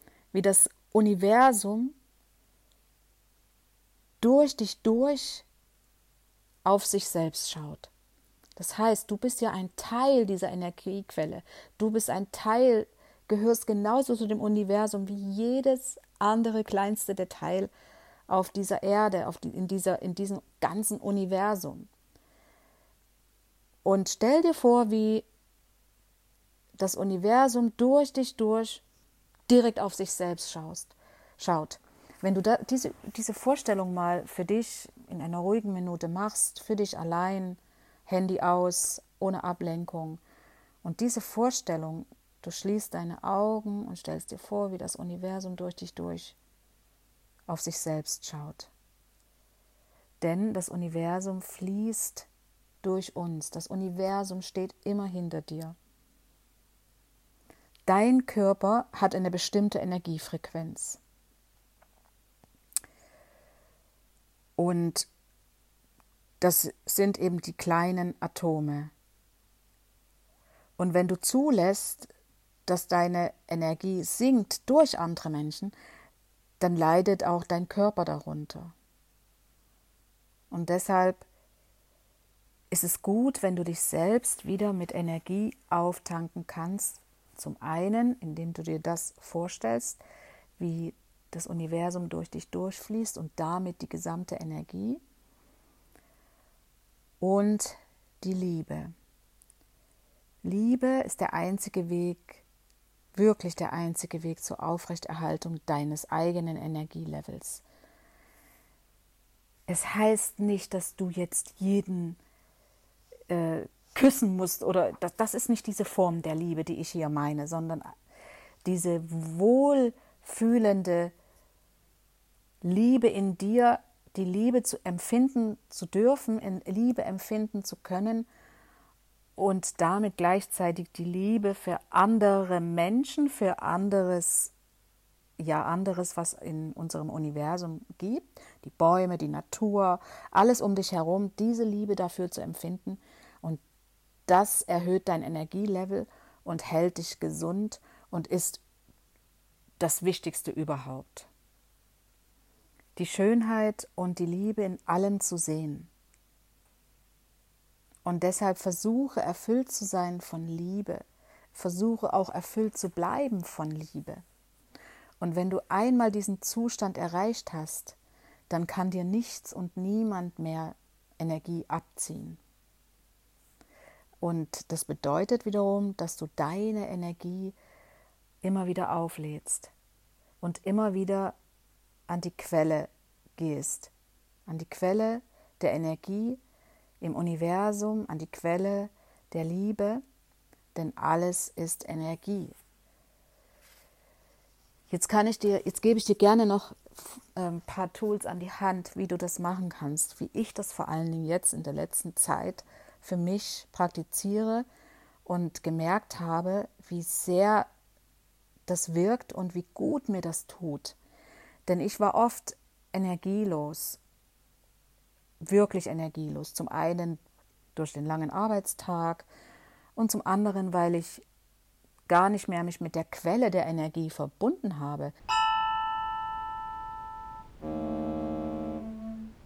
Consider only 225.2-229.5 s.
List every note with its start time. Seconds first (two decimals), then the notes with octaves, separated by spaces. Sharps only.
225.29 A5 B5 E6 A6 E7 F#7
227.60 D#2 A3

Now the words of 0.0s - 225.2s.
wie das Universum durch dich durch auf sich selbst schaut. Das heißt, du bist ja ein Teil dieser Energiequelle. Du bist ein Teil, gehörst genauso zu dem Universum wie jedes andere kleinste Detail auf dieser Erde, auf die, in, dieser, in diesem ganzen Universum. Und stell dir vor, wie das Universum durch dich durch direkt auf sich selbst schaust, schaut. Wenn du da, diese, diese Vorstellung mal für dich in einer ruhigen Minute machst, für dich allein, Handy aus, ohne Ablenkung, und diese Vorstellung, du schließt deine Augen und stellst dir vor, wie das Universum durch dich durch auf sich selbst schaut. Denn das Universum fließt durch uns. Das Universum steht immer hinter dir. Dein Körper hat eine bestimmte Energiefrequenz. Und das sind eben die kleinen Atome. Und wenn du zulässt, dass deine Energie sinkt durch andere Menschen, dann leidet auch dein Körper darunter. Und deshalb ist es gut, wenn du dich selbst wieder mit Energie auftanken kannst. Zum einen, indem du dir das vorstellst, wie das Universum durch dich durchfließt und damit die gesamte Energie. Und die Liebe. Liebe ist der einzige Weg, wirklich der einzige Weg zur Aufrechterhaltung deines eigenen Energielevels. Es heißt nicht, dass du jetzt jeden äh, küssen musst oder das, das ist nicht diese Form der Liebe, die ich hier meine, sondern diese wohlfühlende Liebe in dir, die Liebe zu empfinden zu dürfen, in Liebe empfinden zu können und damit gleichzeitig die Liebe für andere Menschen, für anderes, ja, anderes, was in unserem Universum gibt, die Bäume, die Natur, alles um dich herum, diese Liebe dafür zu empfinden. Und das erhöht dein Energielevel und hält dich gesund und ist das Wichtigste überhaupt. Die Schönheit und die Liebe in allem zu sehen und deshalb versuche erfüllt zu sein von Liebe. Versuche auch erfüllt zu bleiben von Liebe. Und wenn du einmal diesen Zustand erreicht hast, dann kann dir nichts und niemand mehr Energie abziehen. Und das bedeutet wiederum, dass du deine Energie immer wieder auflädst und immer wieder an die Quelle gehst, an die Quelle der Energie, im Universum, an die Quelle der Liebe, denn alles ist Energie. Jetzt kann ich dir, jetzt gebe ich dir gerne noch ein ähm, paar Tools an die Hand, wie du das machen kannst, wie ich das vor allen Dingen jetzt in der letzten Zeit für mich praktiziere und gemerkt habe, wie sehr das wirkt und wie gut mir das tut. Denn ich war oft energielos wirklich energielos. Zum einen durch den langen Arbeitstag und zum anderen, weil ich gar nicht mehr mich mit der Quelle der Energie verbunden habe,